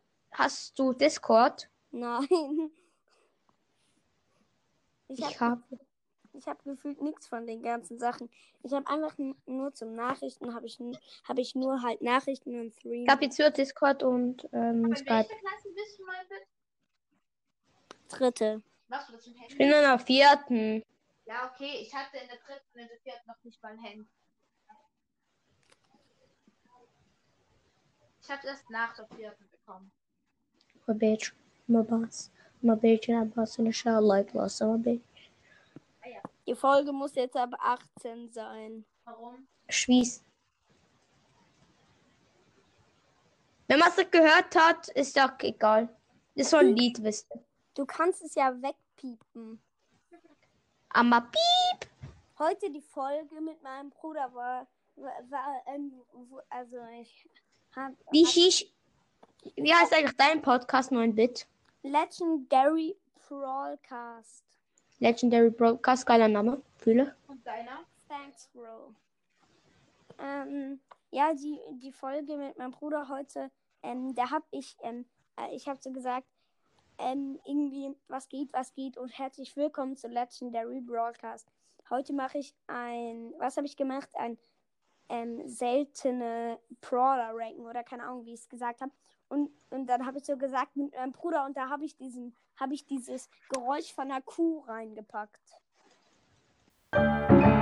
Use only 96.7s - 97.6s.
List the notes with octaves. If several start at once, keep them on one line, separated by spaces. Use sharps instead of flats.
D2 D5 G6
C#2 G3 C#4 D4 F4
C#2 A3 D5 A5 D#7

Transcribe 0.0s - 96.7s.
hast du Discord? Nein. Ich Ich habe habe ich hab gefühlt nichts von den ganzen Sachen. Ich habe einfach n- nur zum Nachrichten habe ich n- habe ich nur halt Nachrichten und Three. Ich habe jetzt nur Discord und ähm, Aber in Skype. welcher Klasse bist du mal bitte? Dritte. Machst du das im Ich Handy? bin in der vierten. Ja, okay. Ich hatte in der dritten und in der vierten noch nicht mal ein Handy. Ich habe erst nach der vierten bekommen. ما بيج ما باص ما بيج أنا باص إن شاء الله يخلص ما بيج die Folge muss jetzt ab 18 sein. Warum? Schwieß. Wenn man es nicht gehört hat, ist doch egal. Ist so ein Lied, wisst ihr. Du kannst es ja wegpiepen. Aber piep! Heute die Folge mit meinem Bruder war, war, war ähm, also ich habe Wie hieß. Wie heißt eigentlich dein Podcast 9-Bit? Legendary Prawlcast. Legendary Broadcast, geiler Name. Fühle. Und deiner? Thanks, Bro. Ähm, ja, die, die Folge mit meinem Bruder heute, ähm, da habe ich, ähm, äh, ich habe so gesagt, ähm, irgendwie, was geht, was geht und herzlich willkommen zu Legendary Broadcast. Heute mache ich ein, was habe ich gemacht? Ein ähm, seltene Brawler-Ranken oder keine Ahnung, wie ich es gesagt habe. Und, und dann habe ich so gesagt mit meinem Bruder und da habe ich diesen, habe ich dieses Geräusch von einer Kuh reingepackt.